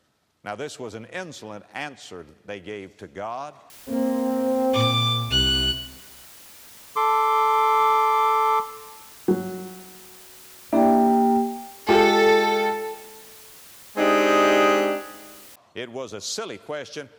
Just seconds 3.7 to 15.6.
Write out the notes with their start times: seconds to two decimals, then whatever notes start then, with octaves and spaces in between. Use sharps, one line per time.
3.88 A#3 C4
4.73 A#2 D6
5.30 C2 F#6
6.96 A4 C6 D6
9.28 F#3
10.73 A#3 D4 E4 G4 G5
11.88 G#3 F4 G4 A4
13.97 G#3 C4 D4 D#4 G4